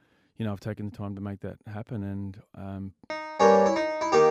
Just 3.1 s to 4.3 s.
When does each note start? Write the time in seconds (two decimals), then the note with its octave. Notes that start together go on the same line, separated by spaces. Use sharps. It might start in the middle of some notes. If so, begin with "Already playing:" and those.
Already playing: D#4
3.40 G2 G3 A#3 C#4
3.66 E4
3.76 D#4
4.01 E4
4.12 D#3 A#3 G4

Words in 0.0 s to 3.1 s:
you know I've taken the time to make that happen, and um,